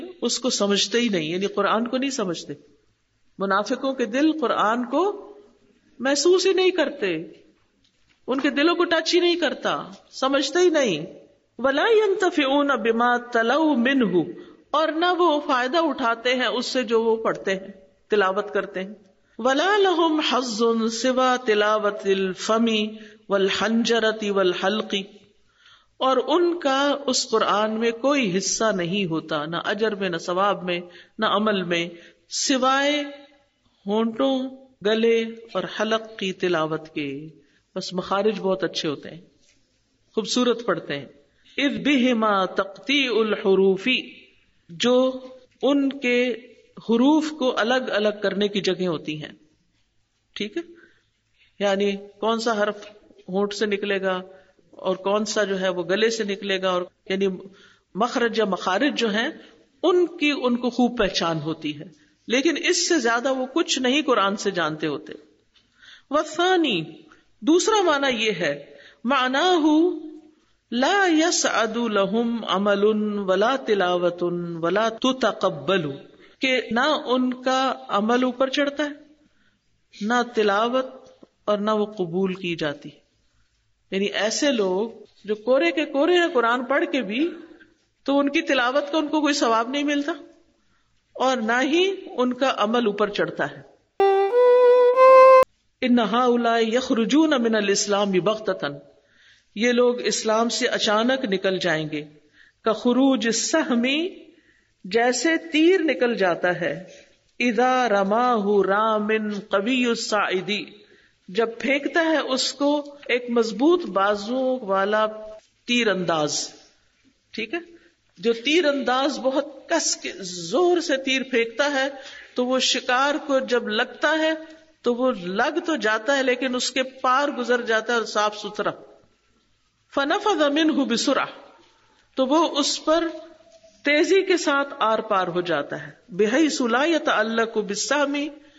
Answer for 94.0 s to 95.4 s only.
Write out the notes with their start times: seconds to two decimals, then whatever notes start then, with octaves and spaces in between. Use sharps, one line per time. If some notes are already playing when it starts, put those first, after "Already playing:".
Already playing: G4
94.33 B4
94.96 C5